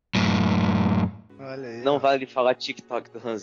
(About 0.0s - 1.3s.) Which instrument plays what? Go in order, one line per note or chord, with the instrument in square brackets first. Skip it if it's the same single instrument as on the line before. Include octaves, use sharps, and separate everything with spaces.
[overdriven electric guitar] F#2 A2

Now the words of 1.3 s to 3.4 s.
Aí. Não ó. vale falar TikTok do Hans